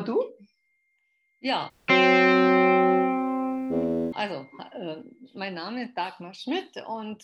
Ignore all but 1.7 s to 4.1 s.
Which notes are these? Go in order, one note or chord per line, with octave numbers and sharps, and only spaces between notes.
F#3 C4
E2